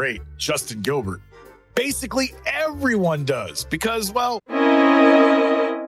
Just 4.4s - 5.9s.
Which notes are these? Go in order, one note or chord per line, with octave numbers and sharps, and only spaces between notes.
C4 C#4 E4 A#4 D#5